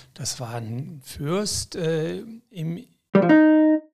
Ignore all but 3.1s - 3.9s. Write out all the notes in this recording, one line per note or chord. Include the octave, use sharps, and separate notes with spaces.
G3
F3
D#4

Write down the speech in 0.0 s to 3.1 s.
das war ein Fürst äh, im,